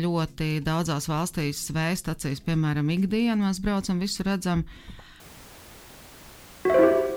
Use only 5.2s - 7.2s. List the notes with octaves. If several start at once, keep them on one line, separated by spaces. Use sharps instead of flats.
E4 F#4 G4 C5 E5